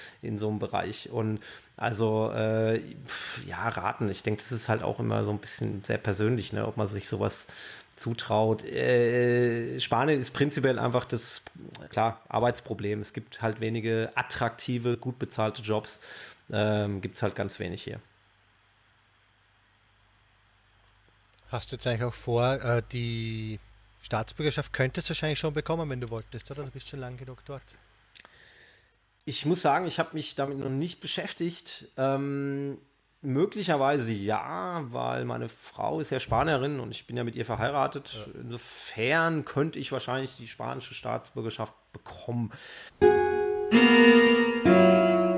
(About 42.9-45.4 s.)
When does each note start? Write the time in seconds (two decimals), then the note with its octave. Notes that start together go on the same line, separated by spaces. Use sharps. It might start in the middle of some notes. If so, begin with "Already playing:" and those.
43.02 F#4 G#4
43.71 A#3 B3 A#4
44.65 F#3 E4 F4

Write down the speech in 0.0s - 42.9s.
in so einem Bereich. Und also, äh, ja, raten. Ich denke, das ist halt auch immer so ein bisschen sehr persönlich, ne, ob man sich sowas zutraut. Äh, Spanien ist prinzipiell einfach das, klar, Arbeitsproblem. Es gibt halt wenige attraktive, gut bezahlte Jobs. Ähm, gibt es halt ganz wenig hier. Hast du jetzt eigentlich auch vor, äh, die Staatsbürgerschaft könntest du wahrscheinlich schon bekommen, wenn du wolltest, oder? Du bist schon lang genug dort. Ich muss sagen, ich habe mich damit noch nicht beschäftigt. Ähm, möglicherweise ja, weil meine Frau ist ja Spanierin und ich bin ja mit ihr verheiratet. Ja. Insofern könnte ich wahrscheinlich die spanische Staatsbürgerschaft bekommen.